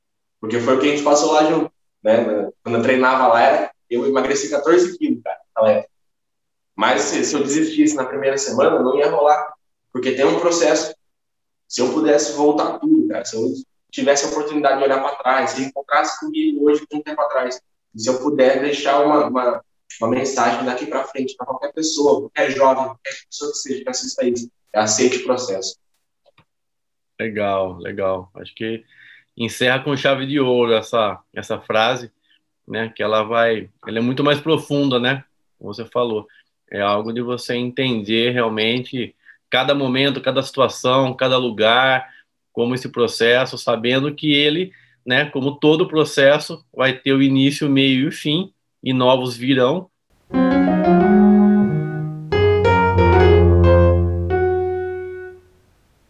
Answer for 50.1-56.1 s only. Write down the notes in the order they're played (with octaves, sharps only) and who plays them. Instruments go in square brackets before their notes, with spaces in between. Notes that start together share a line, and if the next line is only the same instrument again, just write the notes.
[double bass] F#3 [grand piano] C4
[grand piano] C#4
D#4
F4
[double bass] G#3 [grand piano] F#4
[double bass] D#3
[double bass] F#2 [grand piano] G#4
[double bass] F#2 [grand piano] A#4
[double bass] F2 [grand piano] A#4
[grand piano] F#4
G#4
C5
F#4